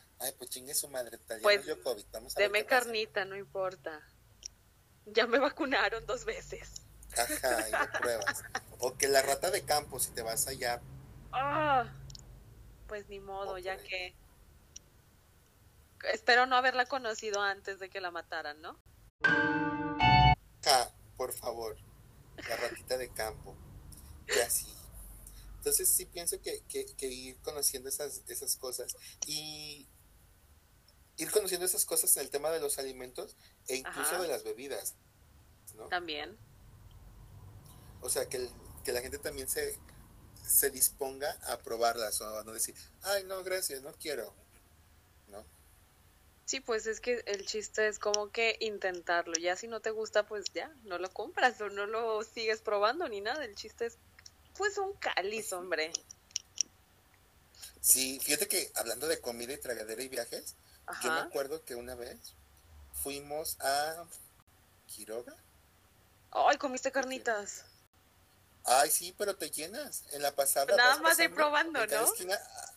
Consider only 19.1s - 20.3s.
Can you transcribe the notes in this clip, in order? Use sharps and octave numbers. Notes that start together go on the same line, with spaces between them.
D#3 D4 F#6 G6
B1 C#3 F#5 A5